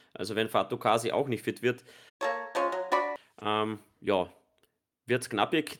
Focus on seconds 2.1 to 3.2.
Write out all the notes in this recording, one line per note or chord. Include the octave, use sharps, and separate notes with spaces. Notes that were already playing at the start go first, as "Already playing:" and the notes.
A#3 A4 C#5
F3 G#3 C#4
F#3
D4 F#4 D5 B5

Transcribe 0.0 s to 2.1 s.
Also wenn Fatokasi auch nicht fit wird,